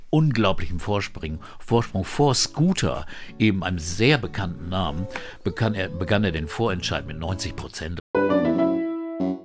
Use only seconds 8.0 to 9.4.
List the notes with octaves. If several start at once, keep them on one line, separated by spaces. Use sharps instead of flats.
G2 B4
F#2 D4 D5
E2 E4 E5
F#2 E4 E5
F#2